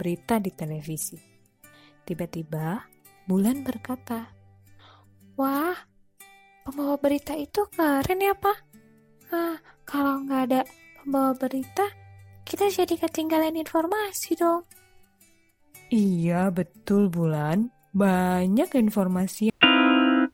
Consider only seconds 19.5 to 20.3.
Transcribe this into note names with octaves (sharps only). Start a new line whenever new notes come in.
C4 D#4 E4 B4 F5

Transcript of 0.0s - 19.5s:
berita di televisi. Tiba-tiba, Bulan berkata, Wah, pembawa berita itu keren ya, Pak. Ah, kalau nggak ada pembawa berita, kita jadi ketinggalan informasi dong. Iya, betul Bulan. Banyak informasi